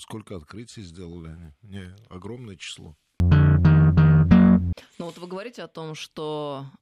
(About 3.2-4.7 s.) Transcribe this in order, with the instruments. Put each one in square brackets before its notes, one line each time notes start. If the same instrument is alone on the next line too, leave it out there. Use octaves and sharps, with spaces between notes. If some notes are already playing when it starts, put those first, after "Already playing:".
Already playing: [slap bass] F2
D3
D#3
D#3
F#3 A#3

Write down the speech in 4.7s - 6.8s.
Ну вот вы говорите о том, что